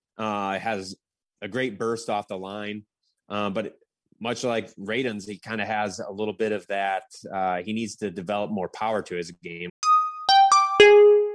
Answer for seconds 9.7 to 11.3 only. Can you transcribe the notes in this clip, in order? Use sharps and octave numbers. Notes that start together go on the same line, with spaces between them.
D#6
G5
D6
G#4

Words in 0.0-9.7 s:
uh, has a great burst off the line. Uh, but much like Radunz, he kind of has a little bit of that. Uh, he needs to develop more power to his game.